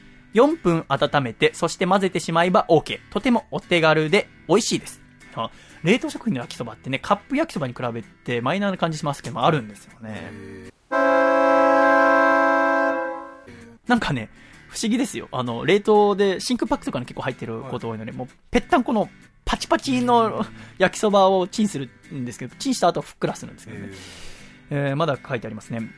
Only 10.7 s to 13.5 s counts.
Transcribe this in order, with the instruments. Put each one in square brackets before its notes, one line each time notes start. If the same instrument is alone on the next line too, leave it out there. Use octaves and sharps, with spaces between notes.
[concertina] C#4 E4 C5